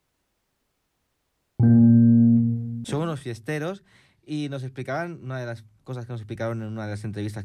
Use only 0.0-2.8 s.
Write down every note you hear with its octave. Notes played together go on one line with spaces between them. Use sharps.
A#2 A#3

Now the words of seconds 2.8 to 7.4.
Son unos fiesteros y nos explicaban, una de las cosas que nos explicaron en una de las entrevistas